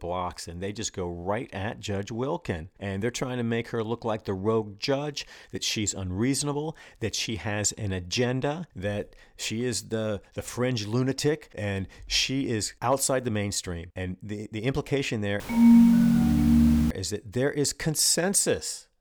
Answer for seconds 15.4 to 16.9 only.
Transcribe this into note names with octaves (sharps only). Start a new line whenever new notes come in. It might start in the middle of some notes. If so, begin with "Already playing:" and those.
A#3
F#3
D3
D2
A#3
D#3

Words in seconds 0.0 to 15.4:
blocks and they just go right at Judge Wilken. And they're trying to make her look like the rogue judge, that she's unreasonable, that she has an agenda, that she is the, the fringe lunatic, and she is outside the mainstream. And the, the implication there